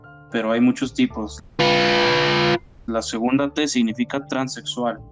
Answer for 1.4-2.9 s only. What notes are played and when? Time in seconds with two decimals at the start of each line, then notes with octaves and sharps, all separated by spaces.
1.59 F4 B4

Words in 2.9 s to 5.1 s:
La segunda T significa transexual.